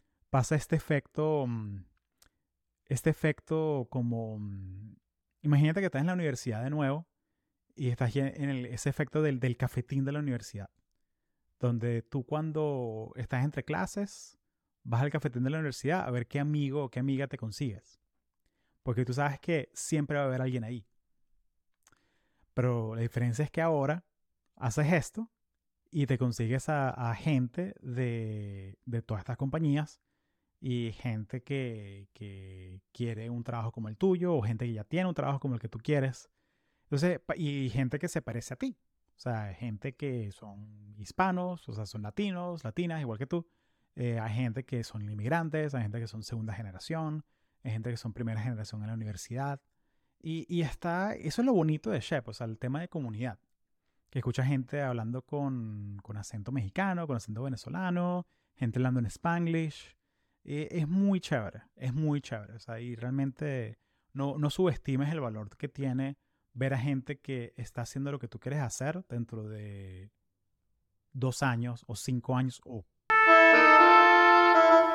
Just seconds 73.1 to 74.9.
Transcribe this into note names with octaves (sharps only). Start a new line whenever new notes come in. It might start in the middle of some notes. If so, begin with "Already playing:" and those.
Already playing: A4
E4
A#3 D#4
F4
E4
E4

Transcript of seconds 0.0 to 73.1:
Pasa este efecto, mm, este efecto como mm, Imagínate que estás en la universidad de nuevo y estás en ese efecto del, cafetín de la universidad, donde tú cuando estás entre clases vas al cafetín de la universidad a ver qué amigo o qué amiga te consigues. Porque tú sabes que siempre va a haber alguien ahí. Pero la diferencia es que ahora haces esto y te consigues a, gente de, de, todas estas compañías y gente que, quiere un trabajo como el tuyo o gente que ya tiene un trabajo como el que tú quieres. Entonces, y gente que se parece a ti. O sea, gente que son hispanos, o sea, son latinos, latinas, igual que tú. Eh, hay gente que son inmigrantes, hay gente que son segunda generación, hay gente que son primera generación en la universidad. Y, y está, eso es lo bonito de Shep, o sea, el tema de comunidad. Que escucha gente hablando con, con acento mexicano, con acento venezolano, gente hablando en spanglish. Eh, es muy chévere, es muy chévere. O sea, y realmente no, no subestimes el valor que tiene ver a gente que está haciendo lo que tú quieres hacer dentro de dos años o cinco años o